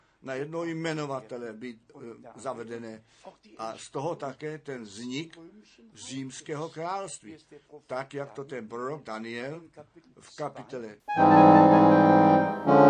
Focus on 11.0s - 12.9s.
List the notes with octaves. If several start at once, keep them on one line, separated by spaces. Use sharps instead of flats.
G#5
G#2 E3 G3 C4 D#4 G5
A5
G#5
A5
G#5
G5
D3 F3 G#3 C#4